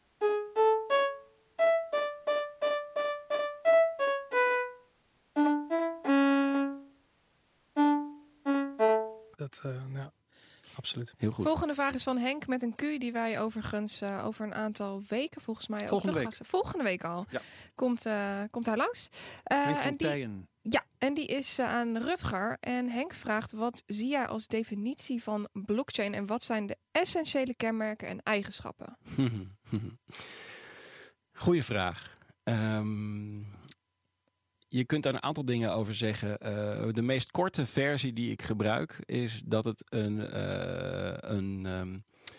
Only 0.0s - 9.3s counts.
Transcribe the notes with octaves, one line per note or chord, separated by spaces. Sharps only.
G#4
A4
C#5
E5
D5
D5
D5
D5
D5
E5
C#5
B4
D4
E4
C#4
D4
C#4
A3